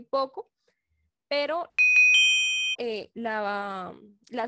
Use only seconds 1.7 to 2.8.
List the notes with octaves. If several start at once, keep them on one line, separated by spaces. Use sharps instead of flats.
D#7
D#7
G7